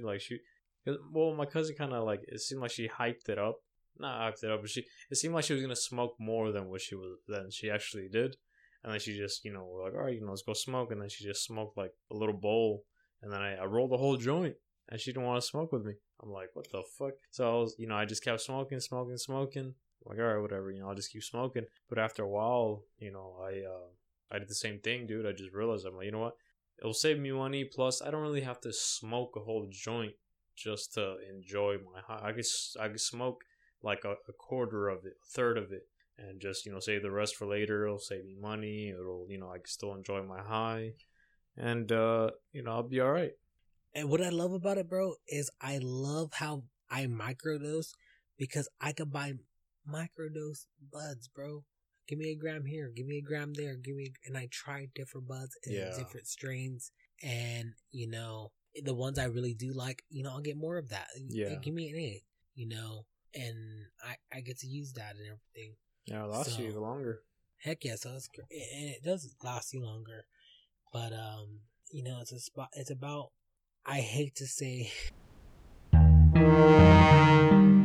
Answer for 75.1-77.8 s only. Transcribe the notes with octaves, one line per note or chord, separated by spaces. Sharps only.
D#2
D#3 E3
F2 E3 G3
D3
G3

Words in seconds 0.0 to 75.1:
Like she, well, my cousin kind of like it seemed like she hyped it up. Not hyped it up, but she it seemed like she was gonna smoke more than what she was than she actually did. And then she just, you know, we're like, all right, you know, let's go smoke. And then she just smoked like a little bowl. And then I, I rolled the whole joint and she didn't want to smoke with me. I'm like, what the fuck? So I was, you know, I just kept smoking, smoking, smoking. I'm like, all right, whatever, you know, I'll just keep smoking. But after a while, you know, I, uh, I did the same thing, dude. I just realized, I'm like, you know what? It'll save me money. Plus, I don't really have to smoke a whole joint just to enjoy my high. I could, I could smoke like a, a quarter of it, a third of it and just you know save the rest for later it'll save me money it'll you know i can still enjoy my high and uh you know i'll be all right And what I love about it, bro, is I love how I microdose because I could buy microdose buds, bro. Give me a gram here, give me a gram there, give me, and I try different buds and Yeah. different strains, and you know the ones I really do like, you know, I'll get more of that. Yeah. Give me an eight, you know, and I I get to use that and everything. yeah it'll last you So- longer Heck yeah, so it's great, and it does last you longer. But um, you know, it's a spot. It's about. I hate to say